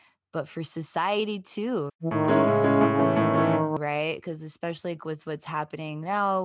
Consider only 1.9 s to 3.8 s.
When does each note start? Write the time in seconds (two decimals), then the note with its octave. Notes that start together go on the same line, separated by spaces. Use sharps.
2.01 E3
2.11 A2 D#3
2.28 G#3 C#4 E4
2.46 A2 C#3
2.64 G#3 C#4 E4
2.81 A2
2.99 E3 A3 C#4
3.16 A2 D#3
3.34 E3 A3 C#4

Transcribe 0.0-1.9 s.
but for society too,